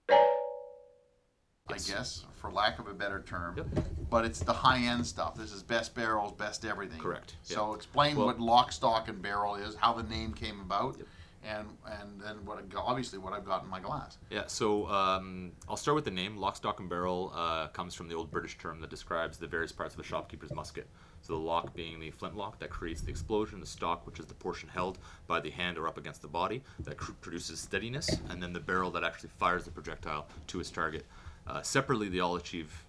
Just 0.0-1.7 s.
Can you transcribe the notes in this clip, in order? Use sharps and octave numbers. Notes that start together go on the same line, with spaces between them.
B4 C#5 D5 G#5 A#5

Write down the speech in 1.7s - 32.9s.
I guess, for lack of a better term. Yep. But it's the high end stuff. This is best barrels, best everything. Correct. So Yep. explain Well- what lock, stock, and barrel is, how the name came about, Yep. And and then what I obviously what I've got in my glass. Yeah, so um, I'll start with the name. Lock, stock, and barrel uh, comes from the old British term that describes the various parts of a shopkeeper's musket. So the lock being the flintlock that creates the explosion, the stock, which is the portion held by the hand or up against the body that cr- produces steadiness, and then the barrel that actually fires the projectile to its target. Uh, separately, they all achieve